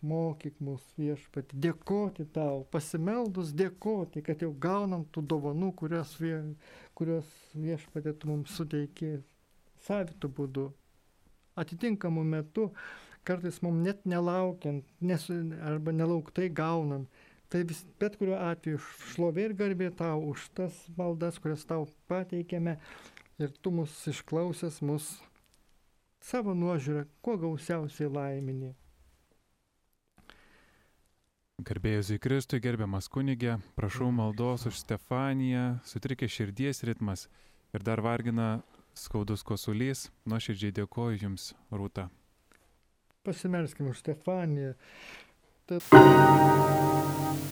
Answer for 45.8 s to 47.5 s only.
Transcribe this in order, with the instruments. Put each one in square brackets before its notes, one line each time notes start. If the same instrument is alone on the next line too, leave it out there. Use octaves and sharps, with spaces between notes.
[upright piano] G1 C#3 F#6 [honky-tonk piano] D#4 G4 A#5 [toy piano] F#4 C5